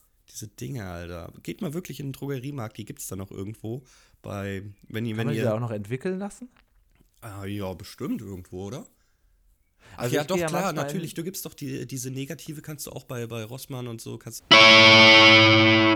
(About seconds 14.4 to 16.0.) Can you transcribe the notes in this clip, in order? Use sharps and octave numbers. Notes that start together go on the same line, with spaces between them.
E4 C#5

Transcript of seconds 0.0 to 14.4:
Diese Dinge, Alter. Geht mal wirklich in den Drogeriemarkt, die gibt's da noch irgendwo. Bei, wenn ihr, Kann wenn man die da auch ihr. noch entwickeln lassen? Ah, ja, bestimmt irgendwo, oder? Also ja, doch, klar, natürlich. Du gibst doch die, diese Negative, kannst du auch bei, bei Rossmann und so, kannst